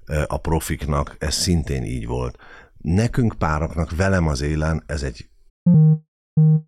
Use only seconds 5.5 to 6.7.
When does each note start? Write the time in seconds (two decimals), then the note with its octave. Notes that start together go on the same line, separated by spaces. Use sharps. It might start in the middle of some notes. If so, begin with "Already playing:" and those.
5.66 F3
5.74 D#3
6.37 D#3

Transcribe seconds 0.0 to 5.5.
a profiknak ez szintén így volt. Nekünk pároknak velem az élen ez egy